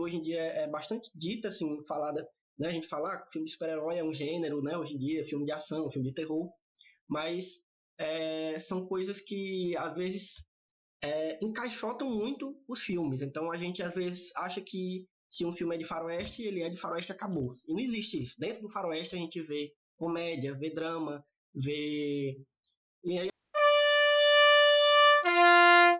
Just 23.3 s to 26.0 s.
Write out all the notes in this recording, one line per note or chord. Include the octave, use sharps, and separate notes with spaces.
D5
F4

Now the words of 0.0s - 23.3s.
hoje em dia é bastante dita assim falada né? A gente fala que ah, filme de super-herói é um gênero, né? Hoje em dia, filme de ação, filme de terror. Mas é, são coisas que, às vezes, é, encaixotam muito os filmes. Então a gente às vezes acha que se um filme é de faroeste, ele é de faroeste acabou. E não existe isso. Dentro do faroeste a gente vê comédia, vê drama, vê e aí